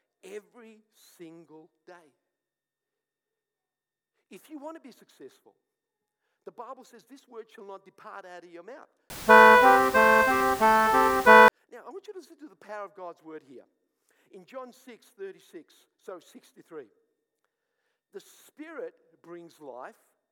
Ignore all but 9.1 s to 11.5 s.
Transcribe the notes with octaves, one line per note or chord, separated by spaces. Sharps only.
A3 B4
C4 G4
A3 C5
C4 G4
A3 A4
C4 G4
A3 B4